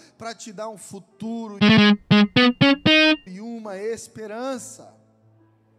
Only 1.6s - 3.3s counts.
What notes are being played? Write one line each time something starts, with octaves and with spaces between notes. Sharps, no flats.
G#3
A3
G#3
G#3
B3
C#4
D#4